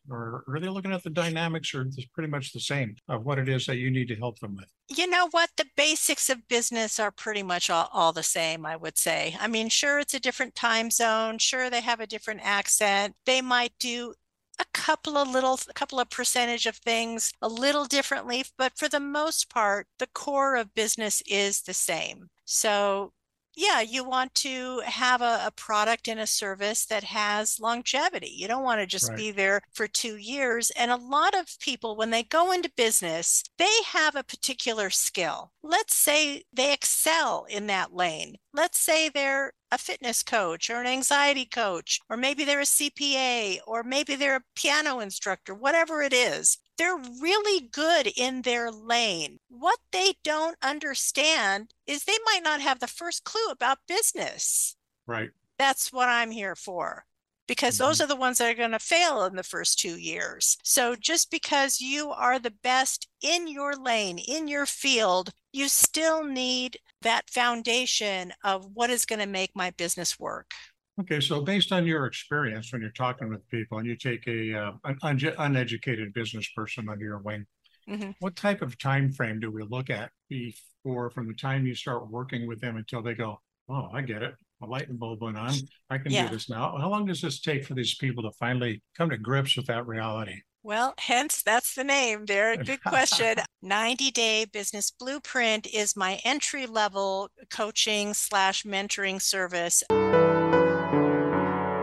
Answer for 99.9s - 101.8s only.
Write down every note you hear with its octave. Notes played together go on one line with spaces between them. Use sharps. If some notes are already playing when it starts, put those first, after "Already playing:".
Already playing: C2 G2 A4
E3 B4
F#2 B4
D3
F#2